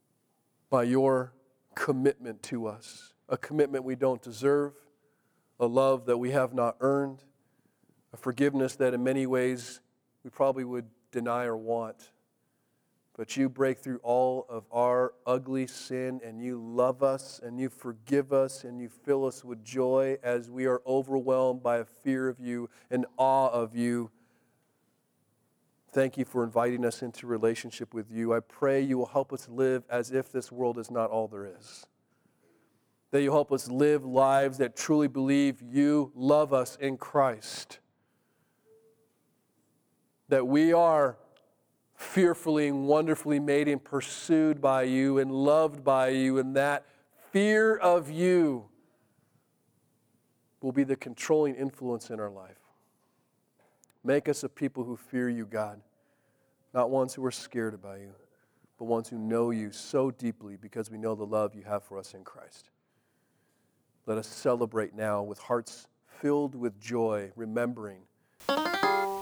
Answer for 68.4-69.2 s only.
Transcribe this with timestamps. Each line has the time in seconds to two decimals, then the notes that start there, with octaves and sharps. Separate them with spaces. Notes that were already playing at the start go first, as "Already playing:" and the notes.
68.49 C#4
68.57 D#4
68.65 F4
68.74 G4
68.83 G3 F4 G#4